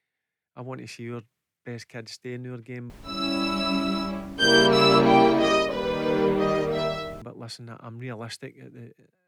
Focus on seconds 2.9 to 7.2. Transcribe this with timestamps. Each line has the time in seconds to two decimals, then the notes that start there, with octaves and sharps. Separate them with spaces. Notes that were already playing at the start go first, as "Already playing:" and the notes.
3.07 G3 C#4 E4 E6
4.40 C#3 G3 A#3 E4 G6
4.74 E6
5.07 G5
5.40 D#5
5.73 D#3 G3 A#3 B4
6.39 D#5
6.73 E5